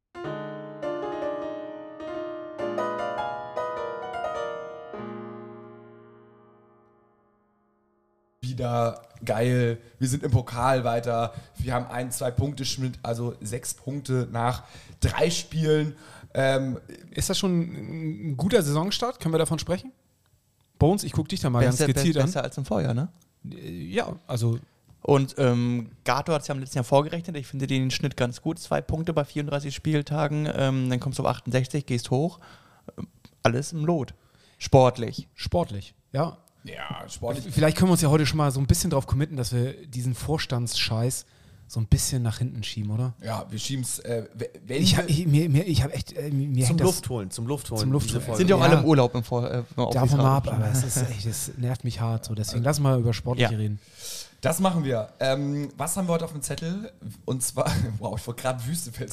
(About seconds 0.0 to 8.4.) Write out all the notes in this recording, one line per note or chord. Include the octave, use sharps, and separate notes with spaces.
F4
D3 G#3 D#4
D4 F4
F4 G#4
D#4
D4
D#4
D#4
F4
D#4
A#2 G#3 D4 F4
B4 D#5
D5 F5
F5 G#5
B4 D#5
A#4 D5
F#5
F5
D#5
A#4 D5
G#3
A#2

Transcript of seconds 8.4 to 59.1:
wieder geil. Wir sind im Pokal weiter. Wir haben einen, zwei Punkte Schnitt, also sechs Punkte nach drei Spielen. Ähm, Ist das schon ein guter Saisonstart? Können wir davon sprechen? Bones, ich gucke dich da mal besser, ganz gezielt besser an. als im Vorjahr, ne? Ja, also Und ähm, Gato hat es ja im letzten Jahr vorgerechnet. Ich finde den Schnitt ganz gut. Zwei Punkte bei 34 Spieltagen. Ähm, dann kommst du auf 68, gehst hoch. Alles im Lot. Sportlich. sportlich. Ja, ja, sportlich. Vielleicht können wir uns ja heute schon mal so ein bisschen drauf committen, dass wir diesen Vorstandsscheiß so ein bisschen nach hinten schieben, oder? Ja, wir schieben es. Äh, wenn Ich habe ich, mir, mir, ich hab echt. Äh, mir Zum Luft holen, zum Luft holen. Zum Luft holen. Sind ja auch alle im Urlaub im Vor äh, davon mal ab, aber es ist echt, es nervt mich hart. So. Deswegen lass mal über Sportliche Ja. reden. Das machen wir. Ähm, was haben wir heute auf dem Zettel? Und zwar, wow, ich wollte gerade Wüstefeld